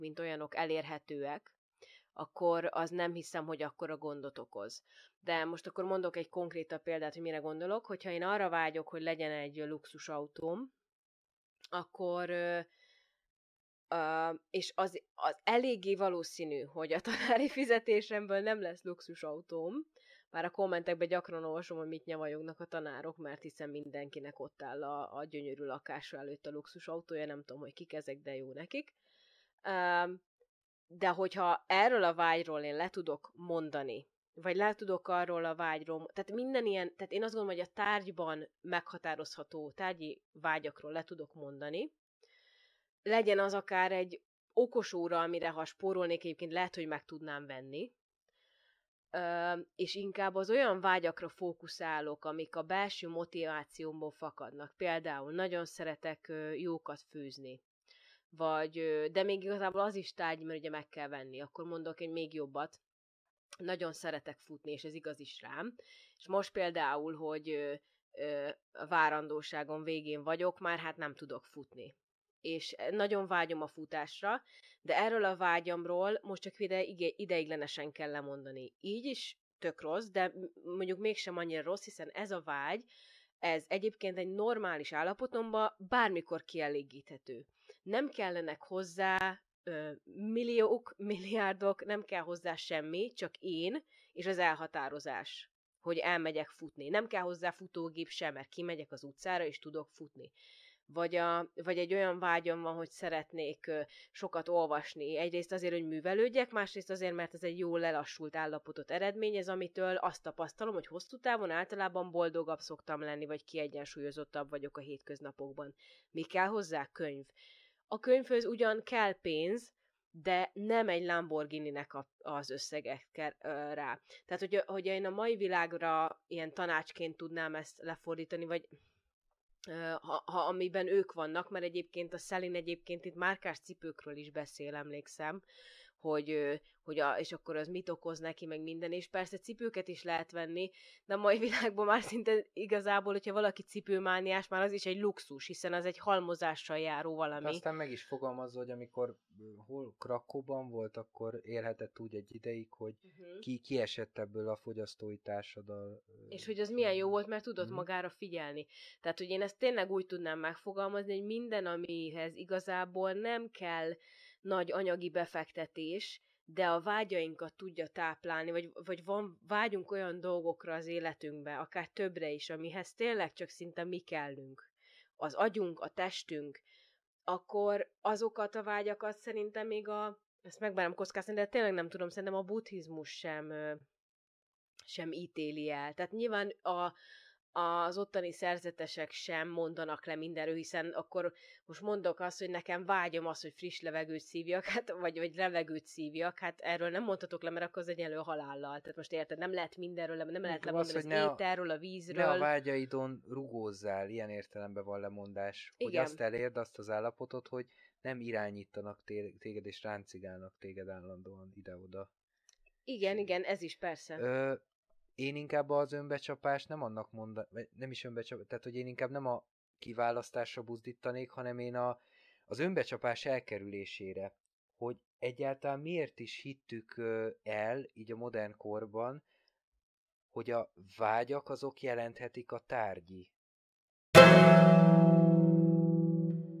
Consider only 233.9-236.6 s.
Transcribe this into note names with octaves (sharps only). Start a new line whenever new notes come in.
E3 F#3 C5